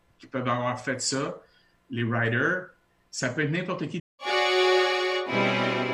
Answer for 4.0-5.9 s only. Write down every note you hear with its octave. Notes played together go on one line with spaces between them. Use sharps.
F#4 G#4 C#5 D5 C#6
B2 G3 C4 C#4 E4 G#4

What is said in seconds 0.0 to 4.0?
qui peuvent avoir fait ça, les writers. Ça peut être n'importe qui.